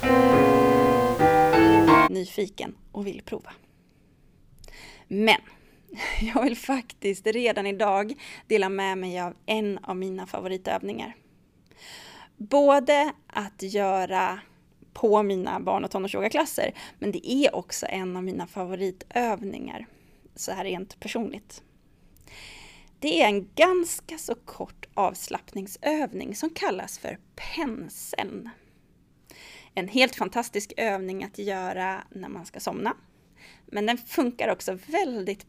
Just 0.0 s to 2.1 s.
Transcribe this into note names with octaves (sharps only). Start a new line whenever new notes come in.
A#2 B3 C4 C5
C#3
D#3 G4 B4
G#2 E3 A4
D#3 A#3 E4 A#4 C5 C#6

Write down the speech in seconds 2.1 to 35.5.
nyfiken och vill prova. Men jag vill faktiskt redan idag dela med mig av en av mina favoritövningar. Både att göra på mina barn och tonårsyogaklasser, men det är också en av mina favoritövningar, så här rent personligt. Det är en ganska så kort avslappningsövning som kallas för penseln. En helt fantastisk övning att göra när man ska somna. Men den funkar också väldigt